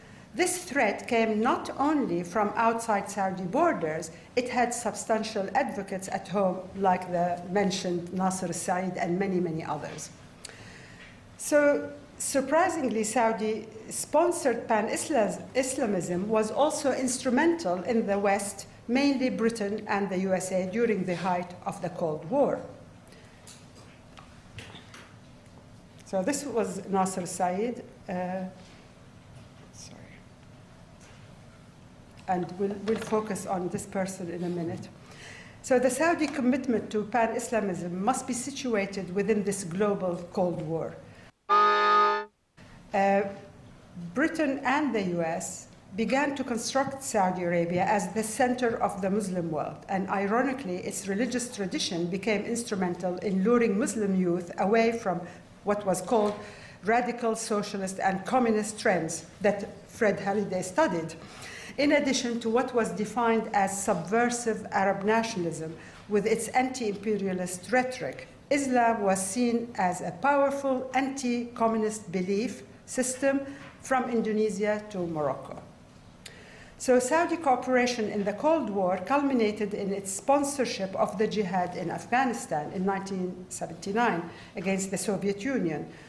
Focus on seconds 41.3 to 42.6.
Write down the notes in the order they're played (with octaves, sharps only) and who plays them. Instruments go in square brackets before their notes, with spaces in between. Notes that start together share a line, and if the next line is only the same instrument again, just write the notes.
[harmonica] G#3 A5 D#6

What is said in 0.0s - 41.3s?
This threat came not only from outside Saudi borders, it had substantial advocates at home, like the mentioned Nasser Said and many, many others. So, surprisingly, Saudi sponsored pan Islamism was also instrumental in the West, mainly Britain and the USA, during the height of the Cold War. So, this was Nasser Said. Uh, And we'll, we'll focus on this person in a minute. So, the Saudi commitment to pan Islamism must be situated within this global Cold War.